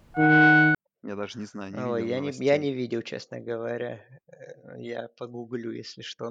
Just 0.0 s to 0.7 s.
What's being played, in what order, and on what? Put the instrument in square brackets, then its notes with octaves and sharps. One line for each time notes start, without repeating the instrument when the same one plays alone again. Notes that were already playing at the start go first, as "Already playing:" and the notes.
[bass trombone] D#3 [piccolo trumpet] F#5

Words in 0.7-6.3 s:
Я даже не знаю, не Ой, видел я, не, я не видел, честно говоря. Э, я погуглю, если что.